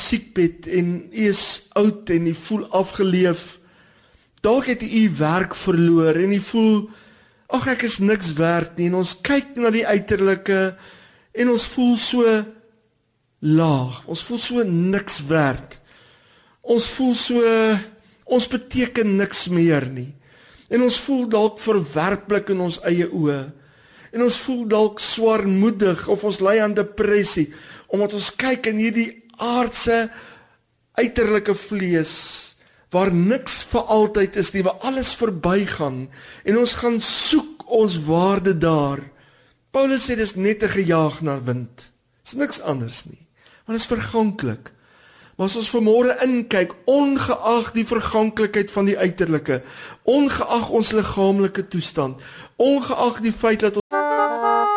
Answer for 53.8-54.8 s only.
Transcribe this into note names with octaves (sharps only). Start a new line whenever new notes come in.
D4 G4
A4
G#4
A#3
G#4